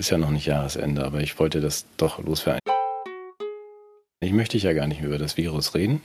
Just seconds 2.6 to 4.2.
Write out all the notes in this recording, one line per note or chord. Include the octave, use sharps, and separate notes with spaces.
A4 C5 G5 B5
F#4
G#4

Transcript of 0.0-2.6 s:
ist ja noch nicht Jahresende, aber ich wollte das doch loswerden.